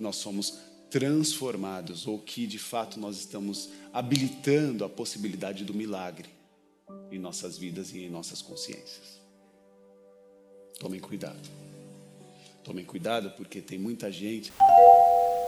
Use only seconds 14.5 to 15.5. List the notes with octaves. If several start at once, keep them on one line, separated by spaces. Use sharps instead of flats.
G5
F5
B4
G5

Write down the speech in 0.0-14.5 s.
nós somos transformados, ou que de fato nós estamos habilitando a possibilidade do milagre em nossas vidas e em nossas consciências. Tomem cuidado. Tomem cuidado porque tem muita gente